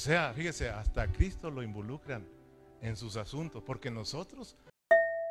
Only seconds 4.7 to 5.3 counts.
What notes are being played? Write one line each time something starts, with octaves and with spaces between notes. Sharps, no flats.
E5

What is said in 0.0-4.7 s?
sea, fíjese, hasta Cristo lo involucran en sus asuntos, porque nosotros